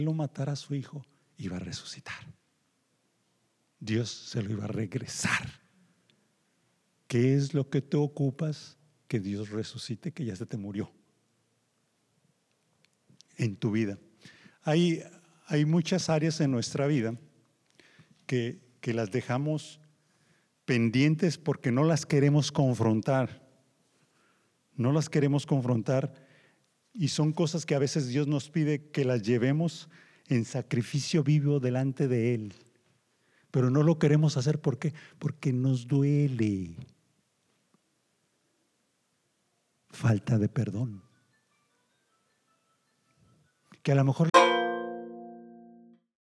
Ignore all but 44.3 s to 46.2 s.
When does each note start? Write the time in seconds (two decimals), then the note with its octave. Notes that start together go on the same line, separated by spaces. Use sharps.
44.34 F3 A#3 B4 C5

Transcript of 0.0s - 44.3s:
lo matara a su hijo, iba a resucitar. Dios se lo iba a regresar. ¿Qué es lo que te ocupas que Dios resucite, que ya se te murió en tu vida? Hay, hay muchas áreas en nuestra vida que, que las dejamos pendientes porque no las queremos confrontar. No las queremos confrontar y son cosas que a veces Dios nos pide que las llevemos en sacrificio vivo delante de Él. Pero no lo queremos hacer ¿por qué? Porque nos duele. Falta de perdón. Que a lo mejor